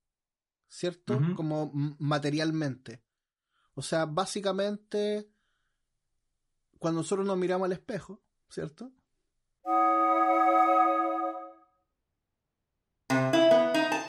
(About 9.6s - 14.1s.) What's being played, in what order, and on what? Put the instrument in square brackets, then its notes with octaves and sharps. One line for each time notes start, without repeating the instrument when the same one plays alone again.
[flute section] E4 C#5 F#5 D#6
[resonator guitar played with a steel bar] C3
E4
B3
D#4
A5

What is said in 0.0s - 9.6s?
¿cierto? como materialmente o sea básicamente cuando nosotros nos miramos al espejo, ¿cierto?